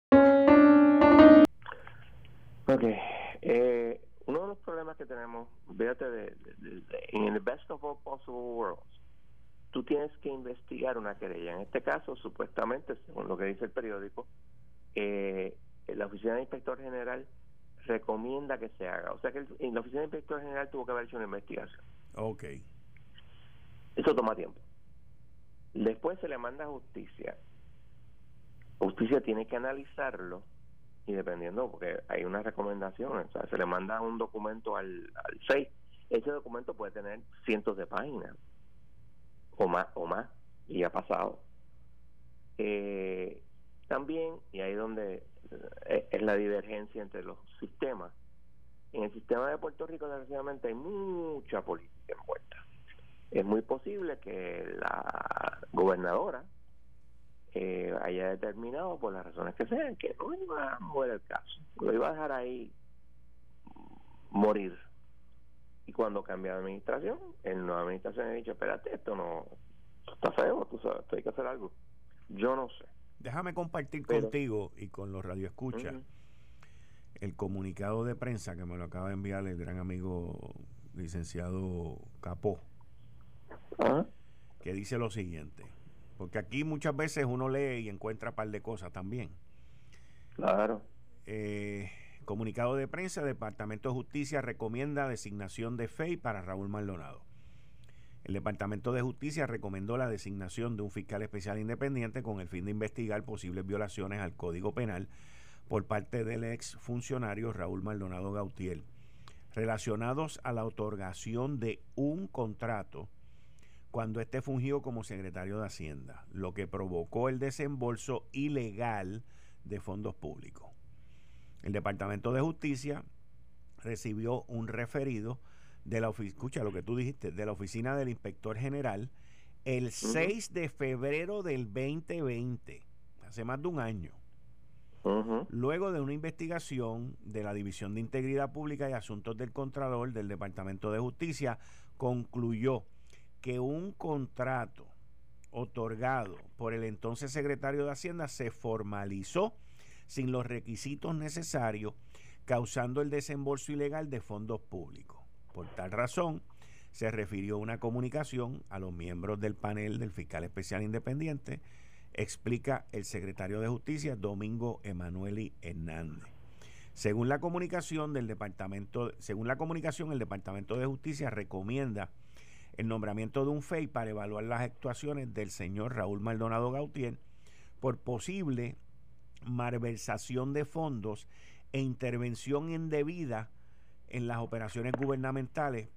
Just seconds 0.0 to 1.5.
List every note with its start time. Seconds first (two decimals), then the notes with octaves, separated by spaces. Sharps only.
0.12 C#4
0.48 D4
1.01 D4
1.12 D4
1.19 D#4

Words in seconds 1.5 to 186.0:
Ok, eh, uno de los problemas que tenemos, fíjate, en el best of all possible worlds, tú tienes que investigar una querella. En este caso, supuestamente, según lo que dice el periódico, eh, la Oficina de Inspector General recomienda que se haga. O sea que en la Oficina de Inspector General tuvo que haber hecho una investigación. Ok. Eso toma tiempo. Después se le manda a justicia. Justicia tiene que analizarlo y dependiendo, porque hay unas recomendaciones, o sea, se le manda un documento al, al Ese documento puede tener cientos de páginas o más, o más, y ha pasado. Eh, también, y ahí donde eh, es la divergencia entre los sistemas, en el sistema de Puerto Rico desgraciadamente hay mucha política envuelta. Es muy posible que la gobernadora eh, haya determinado, por las razones que sean, que no iba a mover el caso, lo iba a dejar ahí morir y cuando cambia de administración, en nueva administración ha dicho, espérate, esto no está feo, tú sabes, esto hay que hacer algo. Yo no sé. Déjame compartir contigo y con los radioescuchas el comunicado de prensa que me lo acaba de enviar el gran amigo licenciado Capó, que dice lo siguiente, porque aquí muchas veces uno lee y encuentra un par de cosas también. Claro. Eh, Comunicado de prensa, Departamento de Justicia recomienda designación de FEI para Raúl Maldonado. El Departamento de Justicia recomendó la designación de un fiscal especial independiente con el fin de investigar posibles violaciones al Código Penal por parte del ex funcionario Raúl Maldonado Gautier, relacionados a la otorgación de un contrato cuando éste fungió como secretario de Hacienda, lo que provocó el desembolso ilegal de fondos públicos. El Departamento de Justicia recibió un referido de la escucha lo que tú dijiste, de la oficina del inspector general el 6 de febrero del 2020, hace más de un año. Luego de una investigación de la División de Integridad Pública y Asuntos del Contralor del Departamento de Justicia, concluyó que un contrato otorgado por el entonces secretario de Hacienda se formalizó sin los requisitos necesarios, causando el desembolso ilegal de fondos públicos. Por tal razón, se refirió una comunicación a los miembros del panel del fiscal especial independiente, explica el secretario de Justicia Domingo Emanueli Hernández. Según la comunicación del departamento, según la comunicación, el Departamento de Justicia recomienda el nombramiento de un FEI para evaluar las actuaciones del señor Raúl Maldonado Gautier por posible malversación de fondos e intervención indebida en las operaciones gubernamentales